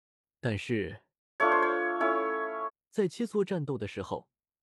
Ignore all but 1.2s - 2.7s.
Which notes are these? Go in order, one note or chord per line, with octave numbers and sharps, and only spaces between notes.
A3 D4 F4 C#5
C5
C#5
A3 C#4 E4 C#5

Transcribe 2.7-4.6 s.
在切磋战斗的时候，